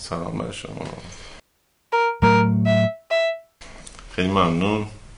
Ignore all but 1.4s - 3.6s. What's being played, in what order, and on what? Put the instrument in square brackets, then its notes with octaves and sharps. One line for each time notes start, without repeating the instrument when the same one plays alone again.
[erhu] A#4
[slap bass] A2 F#3 A3 [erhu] A#4
[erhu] E5
E5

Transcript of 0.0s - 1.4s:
سلام بر شما.